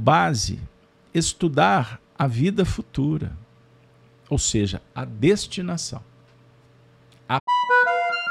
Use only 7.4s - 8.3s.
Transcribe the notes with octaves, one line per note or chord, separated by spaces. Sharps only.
B5
B4
F5
F6